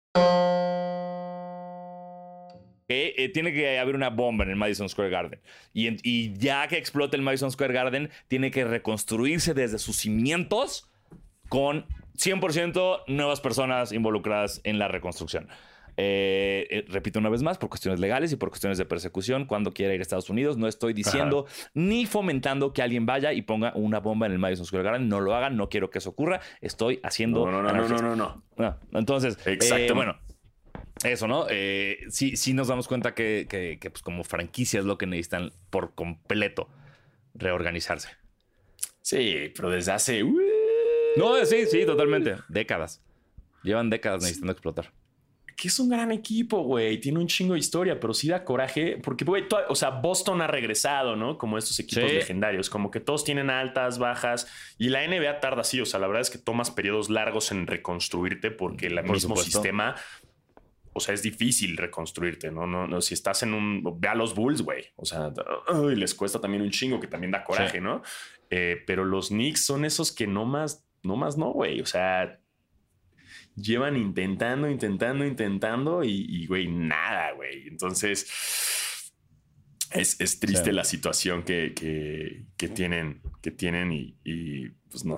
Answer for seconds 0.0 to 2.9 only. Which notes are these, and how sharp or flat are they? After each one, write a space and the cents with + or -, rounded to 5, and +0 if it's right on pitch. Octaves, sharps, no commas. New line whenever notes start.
F3 +30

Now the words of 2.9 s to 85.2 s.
Eh, tiene que haber una bomba en el Madison Square Garden. Y, y ya que explote el Madison Square Garden, tiene que reconstruirse desde sus cimientos con 100% nuevas personas involucradas en la reconstrucción. Eh, eh, repito una vez más, por cuestiones legales y por cuestiones de persecución, cuando quiera ir a Estados Unidos, no estoy diciendo ni fomentando que alguien vaya y ponga una bomba en el Madison Square Garden. No lo hagan, no quiero que eso ocurra. Estoy haciendo. No, no, no, no, no, no, no. Ah, entonces, eh, bueno, eso, ¿no? Sí, sí nos damos cuenta que, que, que, pues, como franquicia es lo que necesitan por completo reorganizarse. Sí, pero desde hace. No, sí, sí, totalmente. Décadas. Llevan décadas necesitando explotar. Que es un gran equipo, güey. Tiene un chingo de historia, pero sí da coraje. Porque, güey, o sea, Boston ha regresado, ¿no? Como estos equipos Sí. legendarios. Como que todos tienen altas, bajas. Y la NBA tarda así. O sea, la verdad es que tomas periodos largos en reconstruirte porque el Por mismo supuesto. sistema. O sea, es difícil reconstruirte, ¿no? No, no, si estás en un. Ve a los Bulls, güey. O sea, les cuesta también un chingo que también da coraje, Sí. ¿no? Eh, pero los Knicks son esos que no más, no más no, güey. O sea, llevan intentando, intentando, intentando y, güey, nada, güey. Entonces, es, es triste la situación que, que, que tienen, que tienen y, y, pues no